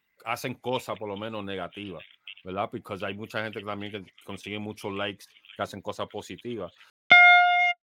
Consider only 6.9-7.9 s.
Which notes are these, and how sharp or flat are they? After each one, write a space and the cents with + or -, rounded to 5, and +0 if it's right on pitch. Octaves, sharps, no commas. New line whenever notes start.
F5 +30